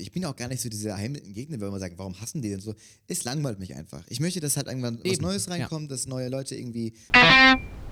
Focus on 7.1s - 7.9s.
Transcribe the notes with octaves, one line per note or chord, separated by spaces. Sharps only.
B3
E3
C4